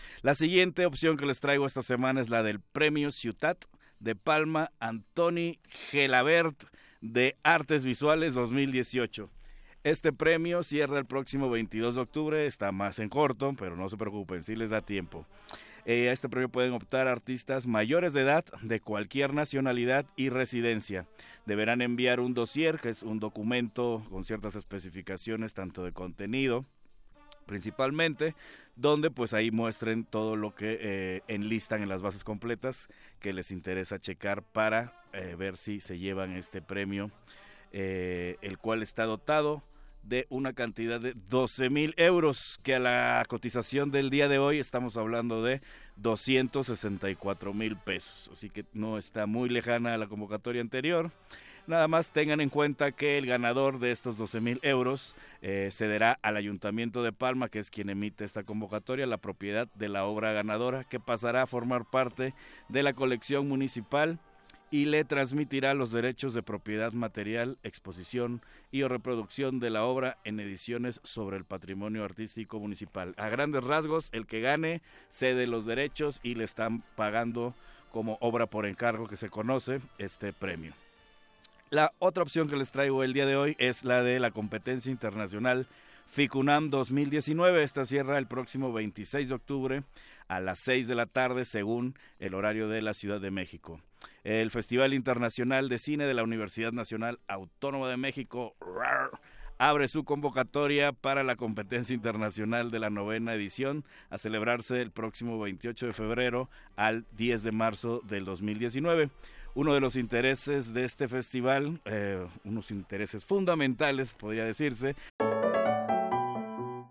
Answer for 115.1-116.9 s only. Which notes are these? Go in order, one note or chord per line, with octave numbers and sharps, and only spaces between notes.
A2 A4 C#5
A4 C#5
F#3 A3 B4 D5
C#5 E5
A2 D5 F#5
F#3 A3 E5 G5
B2 G5 B5
A3
B2